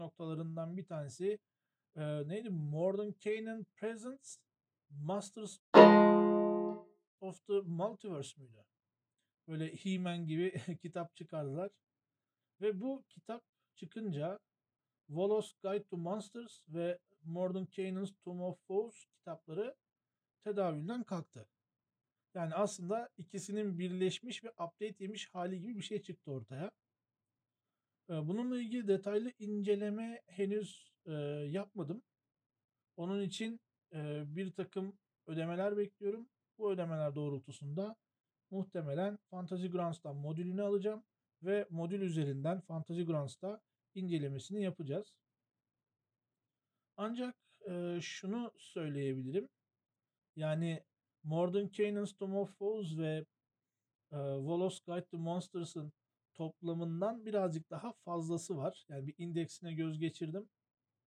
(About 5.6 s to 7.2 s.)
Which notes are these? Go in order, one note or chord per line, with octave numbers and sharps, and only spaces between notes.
F3 G#3 G#4 D#5 B5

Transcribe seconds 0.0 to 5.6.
noktalarından bir tanesi e, neydi? Modern Canon Presents Masters